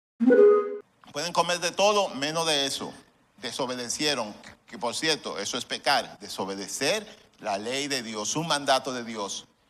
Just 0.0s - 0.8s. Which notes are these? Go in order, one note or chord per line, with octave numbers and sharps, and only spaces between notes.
A#3
C4
B4
G#4